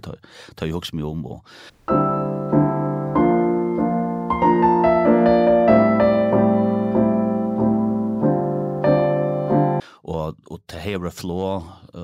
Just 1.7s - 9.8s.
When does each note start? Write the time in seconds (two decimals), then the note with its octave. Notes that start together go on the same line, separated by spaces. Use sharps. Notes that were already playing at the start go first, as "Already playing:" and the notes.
1.88 D3 G3 C4 E4 E6
2.52 D3 G3 C4 E4
3.15 F3 A#3 D4 F4 C6
3.78 F3 A#3 D4 F4
4.30 C6
4.42 F3 A#3 D4 F4 A#5
4.62 A5
4.84 E5
5.04 F3 A#3 D4 F4 D5
5.26 D5
5.47 D5
5.68 A2 G3 C4 E4 E5
6.00 D5
6.31 A2 G3 C4 E4
6.95 A2 G3 C4 E4
7.58 A2 G3 C4 E4
8.21 D3 G3 C4 F4
8.84 D3 G3 C4 F4 D5
9.48 D3 G3 C4 F4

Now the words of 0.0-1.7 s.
Tar tar ju också mig om och